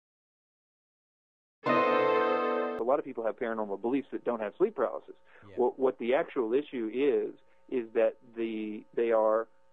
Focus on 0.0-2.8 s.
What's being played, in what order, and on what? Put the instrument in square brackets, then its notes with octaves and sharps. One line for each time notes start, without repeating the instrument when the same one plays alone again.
[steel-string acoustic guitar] B3 D4 E4 [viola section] A4 C5 [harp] D#5 C6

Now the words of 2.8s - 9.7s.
A lot of people have paranormal beliefs that don't have sleep paralysis. Yeah. What what the actual issue is is that the they are